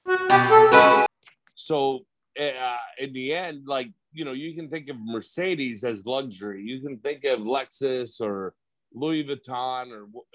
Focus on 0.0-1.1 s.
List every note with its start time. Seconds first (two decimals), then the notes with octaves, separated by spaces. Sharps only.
0.08 F#4
0.29 B2 G4
0.51 A4
0.72 G#3 C#4 F#4 B4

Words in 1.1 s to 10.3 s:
So uh, in the end, like, you know, you can think of Mercedes as luxury. You can think of Lexus or Louis Vuitton or